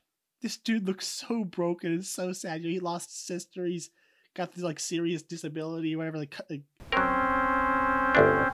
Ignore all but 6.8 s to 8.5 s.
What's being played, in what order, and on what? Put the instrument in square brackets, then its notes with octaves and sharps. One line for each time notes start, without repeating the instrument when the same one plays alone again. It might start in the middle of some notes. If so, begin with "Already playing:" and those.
[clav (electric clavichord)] F#3 A#4 [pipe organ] C4 C#4 C5
[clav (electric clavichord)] G1 D2 D4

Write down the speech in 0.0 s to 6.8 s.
this dude looks so broken and so sad. You know, he lost his sister, he's got this like serious disability or whatever, like, like